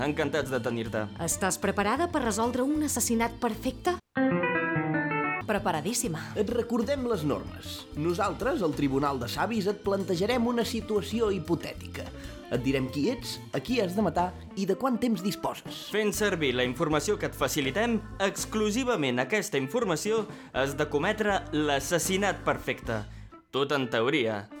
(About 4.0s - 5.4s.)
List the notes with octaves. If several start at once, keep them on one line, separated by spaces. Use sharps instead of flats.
C4
F3
B4
E4
D#3
D4
A4
F#4